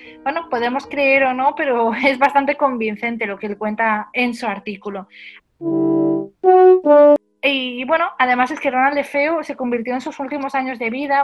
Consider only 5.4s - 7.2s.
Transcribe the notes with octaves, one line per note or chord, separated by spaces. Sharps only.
D3 E4
G3
F#4
D4